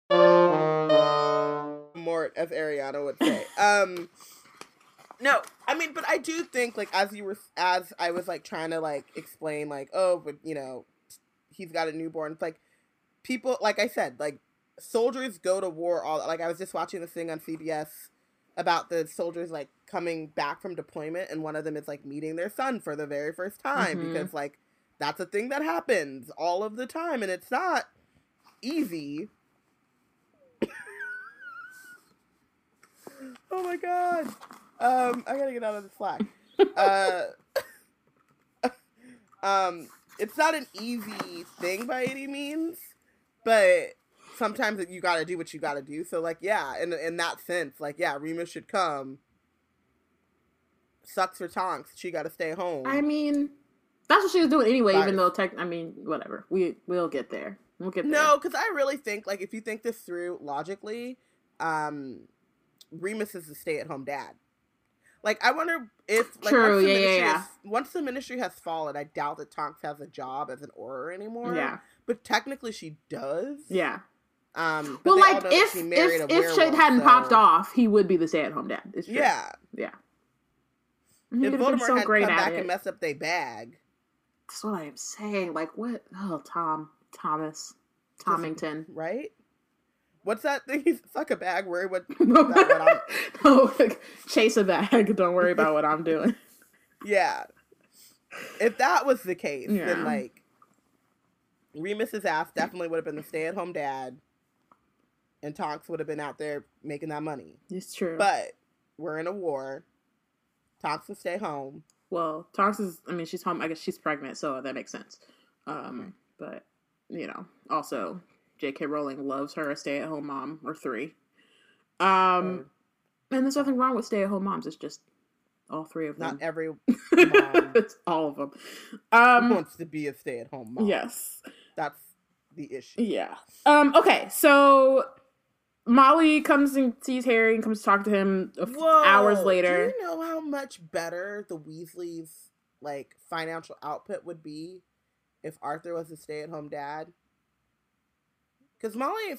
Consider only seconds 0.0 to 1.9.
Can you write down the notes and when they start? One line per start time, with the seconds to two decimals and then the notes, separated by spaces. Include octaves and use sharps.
0.11 F3 D5
0.50 D#3
0.90 D3 D#5